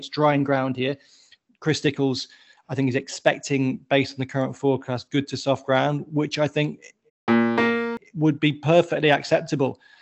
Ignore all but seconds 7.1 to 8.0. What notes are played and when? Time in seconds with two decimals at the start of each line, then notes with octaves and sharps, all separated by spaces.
7.28 A#2
7.58 A#3